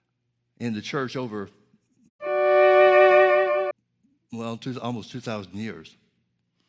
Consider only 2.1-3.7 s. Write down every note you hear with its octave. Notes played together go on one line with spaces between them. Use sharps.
F#4 D5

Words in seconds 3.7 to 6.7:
well, two, almost 2,000 years.